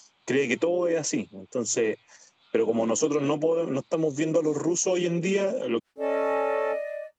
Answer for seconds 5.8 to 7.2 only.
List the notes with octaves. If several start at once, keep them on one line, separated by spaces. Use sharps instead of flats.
C#4 A4 D5 D#5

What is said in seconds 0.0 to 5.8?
cree que todo es así. Entonces, pero como nosotros no, podemos, no estamos viendo a los rusos hoy en día, lo